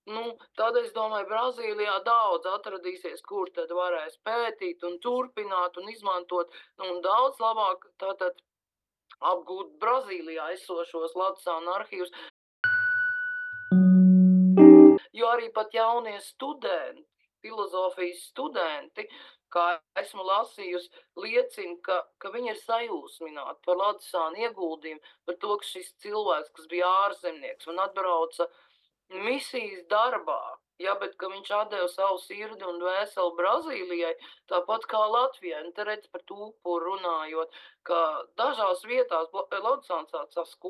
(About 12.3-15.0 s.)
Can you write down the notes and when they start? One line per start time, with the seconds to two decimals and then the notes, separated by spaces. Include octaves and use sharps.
12.64 F#6
13.72 F#3
14.57 C#4 D#4 G4